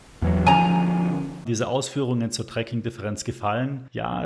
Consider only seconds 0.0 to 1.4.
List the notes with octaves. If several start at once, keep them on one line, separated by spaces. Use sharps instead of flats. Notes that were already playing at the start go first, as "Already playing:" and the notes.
E2 E3 F#3
D3 F3 C#4 G#5 A#5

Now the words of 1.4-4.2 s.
diese Ausführungen zur Tracking-Differenz gefallen. Ja,